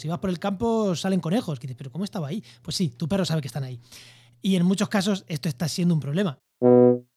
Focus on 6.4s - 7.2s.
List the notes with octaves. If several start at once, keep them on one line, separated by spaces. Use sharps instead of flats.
B2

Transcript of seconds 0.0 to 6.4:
Si vas por el campo, salen conejos. Pero ¿cómo estaba ahí? Pues sí, tu perro sabe que están ahí. Y en muchos casos esto está siendo un problema.